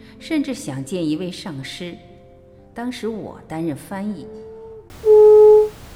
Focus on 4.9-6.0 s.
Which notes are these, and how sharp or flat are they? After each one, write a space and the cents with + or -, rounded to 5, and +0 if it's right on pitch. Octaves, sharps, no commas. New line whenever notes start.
G#4 +40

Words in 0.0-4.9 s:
甚至想见一位上师。当时我担任翻译。